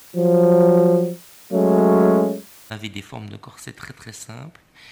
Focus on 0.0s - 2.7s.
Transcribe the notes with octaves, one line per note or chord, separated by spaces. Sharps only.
F3 F#3
F#3 G#3 A3 C#4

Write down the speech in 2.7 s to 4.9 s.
avait des formes de corset très très simples.